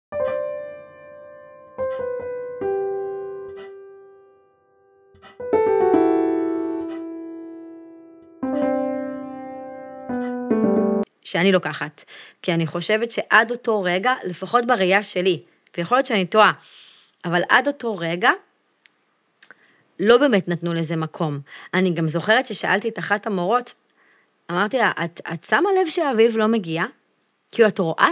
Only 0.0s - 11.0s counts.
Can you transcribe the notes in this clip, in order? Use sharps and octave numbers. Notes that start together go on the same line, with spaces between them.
D5
C5
D5
C5
B4
B4
G4
B4
A4
G4
F#4
E4
C4
D4
C4
B3
A3
G3
A3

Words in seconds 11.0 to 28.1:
שאני לוקחת. כי אני חושבת שעד אותו רגע, לפחות בראייה שלי, ויכול להיות שאני טועה, אבל עד אותו רגע, לא באמת נתנו לזה מקום. אני גם זוכרת ששאלתי את אחת המורות, אמרתי לה, את, את שמה לב שאביב לא מגיע? כי את רואה